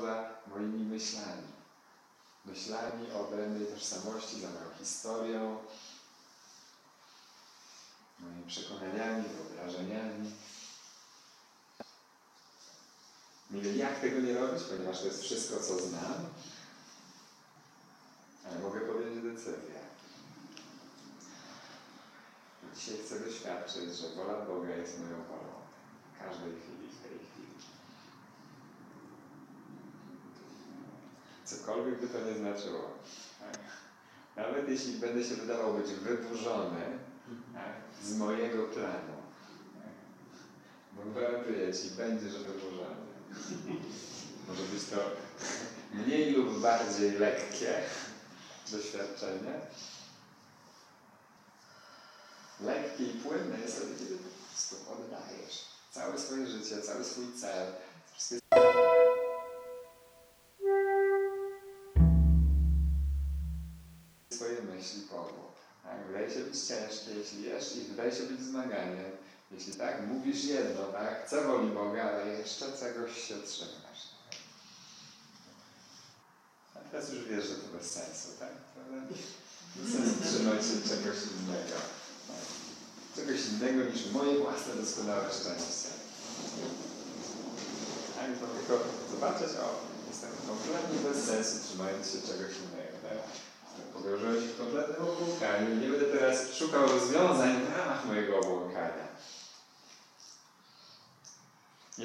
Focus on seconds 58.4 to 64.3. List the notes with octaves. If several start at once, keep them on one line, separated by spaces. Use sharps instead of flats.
B4 E5
G4
C#2 E3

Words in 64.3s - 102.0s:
swoje myśli Bogu. Tak? Wydaje się być ciężkie, jeśli jesz i wydaje się być zmaganiem. Jeśli tak, mówisz jedno, tak? Co woli Boga, ale jeszcze czegoś się trzymasz. A teraz już wiesz, że to bez sensu, tak? Bez sensu trzymać się czegoś innego. Tak? Czegoś innego niż moje własne doskonałe szczęście. Tak? To tylko zobaczyć, o, jestem kompletnie bez sensu trzymając się czegoś innego, tak? Się w kompletnym obłąkaniu. Nie będę teraz szukał rozwiązań w ramach mojego obłąkania. Nie